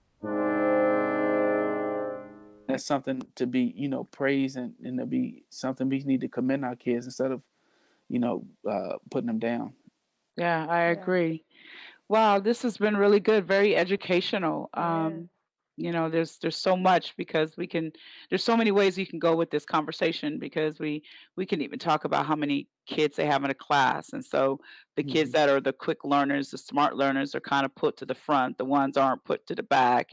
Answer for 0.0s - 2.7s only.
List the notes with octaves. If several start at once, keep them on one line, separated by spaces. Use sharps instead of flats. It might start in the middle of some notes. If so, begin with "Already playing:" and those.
G#2 C3 G#3 C4 D4